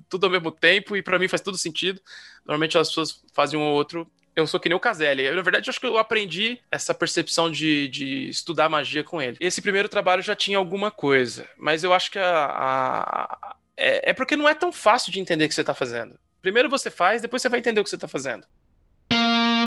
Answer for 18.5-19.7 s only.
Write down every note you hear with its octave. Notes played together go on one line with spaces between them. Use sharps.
A#3